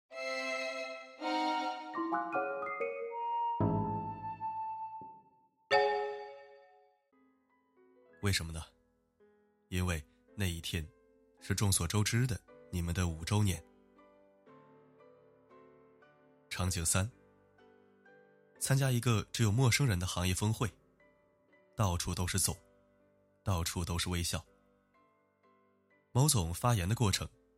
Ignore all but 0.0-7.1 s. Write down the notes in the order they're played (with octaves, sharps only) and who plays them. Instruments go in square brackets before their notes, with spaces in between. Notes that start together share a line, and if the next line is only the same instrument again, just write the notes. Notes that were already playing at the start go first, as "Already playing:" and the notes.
[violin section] C4 E5 E6 C7
C4 D#4 F#5 A#5 F6
[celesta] E4 C6 D6 A#6
F5 G#5 C6 D6 E6 F#6
G#4 C#5 F#5 D6 F6 D#7
D#6 C7
A#4 C#5 C#7 D#7
[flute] A#5
[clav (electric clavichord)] A1 G#2 E4 [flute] A5
[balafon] G#4 C#5 F#5 G#5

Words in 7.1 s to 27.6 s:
为什么呢？因为那一天，是众所周知的你们的五周年。场景三：参加一个只有陌生人的行业峰会，到处都是总，到处都是微笑。某总发言的过程，